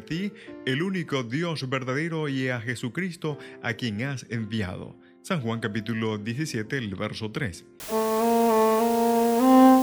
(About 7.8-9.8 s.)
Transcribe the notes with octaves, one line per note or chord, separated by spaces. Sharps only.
A3
A#3
A3
A#3
C4